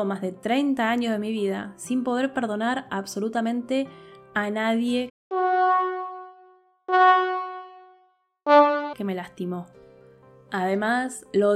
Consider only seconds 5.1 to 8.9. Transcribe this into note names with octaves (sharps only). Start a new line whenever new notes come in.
F#4
F#4
D4